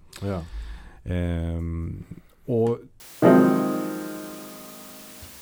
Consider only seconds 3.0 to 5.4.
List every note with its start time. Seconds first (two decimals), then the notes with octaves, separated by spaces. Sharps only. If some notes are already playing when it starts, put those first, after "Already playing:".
3.22 D#3 F3 F#3 G#3 C4 D#4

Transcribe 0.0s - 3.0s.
Ja. Ehm, och